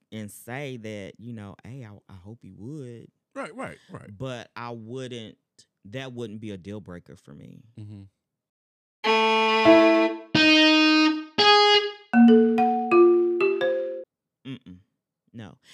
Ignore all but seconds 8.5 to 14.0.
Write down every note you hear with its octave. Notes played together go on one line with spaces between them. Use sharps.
A3
E4
D#4
G#4
A#3
A4
F#5
F4
G4
C5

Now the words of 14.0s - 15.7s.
Mm-mm. No.